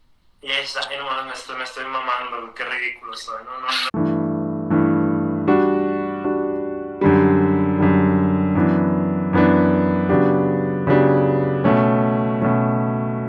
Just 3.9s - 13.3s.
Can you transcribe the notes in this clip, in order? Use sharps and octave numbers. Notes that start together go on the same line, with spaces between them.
G2 E3 A3
G2 E3 A3
G3 D4 F#4
G3 D4 F#4
F#2 D3 G3
F#2 D3 G3
F#2 E3 B3 D4
F#2 E3 B3 D4
C#3 F#3 B3 D4 G4
C#3 F#3 B3 D4 G4
B2 A3 C#4
B2 A3 C#4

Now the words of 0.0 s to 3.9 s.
y es, ay, no, me estoy, me estoy mamando, qué ridículo soy, no, no, no